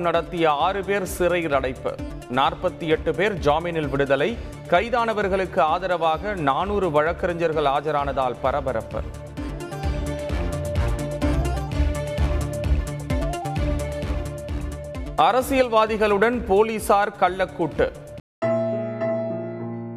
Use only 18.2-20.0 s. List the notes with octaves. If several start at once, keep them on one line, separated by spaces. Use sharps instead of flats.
A#2 E5
G#3
A#2 E5
F3
A#2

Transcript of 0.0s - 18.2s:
நடத்திய ஆறு பேர் சிறையில் அடைப்பு. நாற்பத்தி எட்டு பேர் ஜாமீனில் விடுதலை. கைதானவர்களுக்கு ஆதரவாக நானூறு வழக்கறிஞர்கள் ஆஜரானதால் பரபரப்பு. அரசியல்வாதிகளுடன் போலீசார் கள்ளக்கூட்டு.